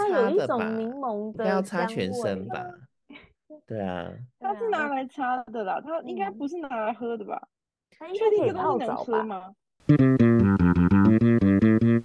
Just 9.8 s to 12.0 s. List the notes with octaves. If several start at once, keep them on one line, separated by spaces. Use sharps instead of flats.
D3
C3
A#2
G2
F2
F2
G2
A2
A#2
G2
A2
A#2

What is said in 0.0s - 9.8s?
它有一种柠檬的，要擦全身吧？对啊，它是拿来擦的啦，它应该不是拿来喝的吧？它应该可以泡澡吧？